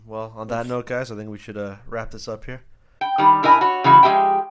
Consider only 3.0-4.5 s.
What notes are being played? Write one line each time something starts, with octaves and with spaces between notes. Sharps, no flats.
G5
D#3 G3
A2 E4 A#4 D#5 G#5
F#4 C#5
C#3 E3 G#3 F#4
F3 G#3 E4 G4 E5 G5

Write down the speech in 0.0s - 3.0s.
Well, on that note, guys, I think we should uh, wrap this up here.